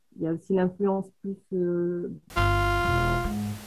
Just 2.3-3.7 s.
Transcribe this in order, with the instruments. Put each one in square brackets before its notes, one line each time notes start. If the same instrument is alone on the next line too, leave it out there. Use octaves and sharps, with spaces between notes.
[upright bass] G1 [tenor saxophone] F4
[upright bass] E1
G#2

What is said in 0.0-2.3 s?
il y a aussi l'influence plus euh,